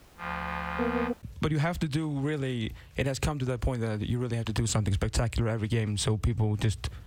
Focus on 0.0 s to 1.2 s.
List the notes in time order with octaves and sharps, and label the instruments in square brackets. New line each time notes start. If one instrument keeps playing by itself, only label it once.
[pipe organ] D2 F3
[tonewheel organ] A#3 B3